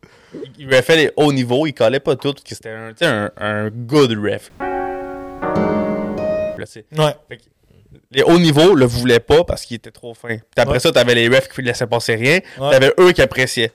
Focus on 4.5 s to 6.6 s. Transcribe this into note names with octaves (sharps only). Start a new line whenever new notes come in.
C#4 F#4 G5
D#3 F#3 D4
G#3
D#5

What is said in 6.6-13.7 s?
Là, tu sais. Ouais. Fait que les hauts niveaux le voulaient pas parce qu'il était trop fin. Puis après Ouais. ça, t'avais les refs qui laissaient passer rien. Ouais. T'avais eux qui appréciaient.